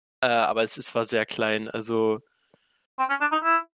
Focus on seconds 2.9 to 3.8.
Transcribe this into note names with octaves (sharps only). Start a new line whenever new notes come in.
C4
C#4
D4
D#4
E4